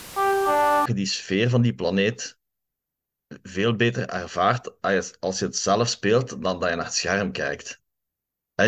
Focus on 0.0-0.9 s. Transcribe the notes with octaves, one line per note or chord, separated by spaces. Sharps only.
G4
D4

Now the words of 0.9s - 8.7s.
je die sfeer van die planeet veel beter ervaart als je het zelf speelt dan dat je naar het scherm kijkt. En